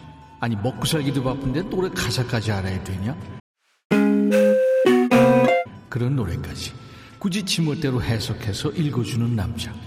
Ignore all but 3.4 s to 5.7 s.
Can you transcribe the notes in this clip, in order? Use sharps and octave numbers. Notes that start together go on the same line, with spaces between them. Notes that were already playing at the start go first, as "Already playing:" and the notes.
G#3 C#4
C5
B3 F#4
C3 A#3 B3 C5
C#5 F5